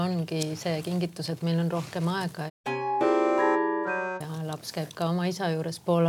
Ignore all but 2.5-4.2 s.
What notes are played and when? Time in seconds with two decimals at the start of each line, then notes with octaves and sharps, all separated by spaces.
2.66 C3 C#4 G#5
3.01 G3 A#3 C4 D4 E4 F4 G#4
3.38 E4 G#4 A5 B5 G#6 A#6
3.85 F#3 F6 G6 D#7